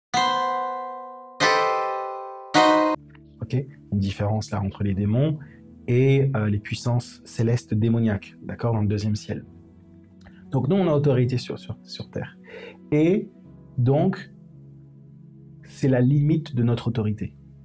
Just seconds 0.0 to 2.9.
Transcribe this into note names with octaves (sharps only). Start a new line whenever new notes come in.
B3 C5
G4 A4 B4 C5 D#5
D#4 F#4 B4 C5 D#5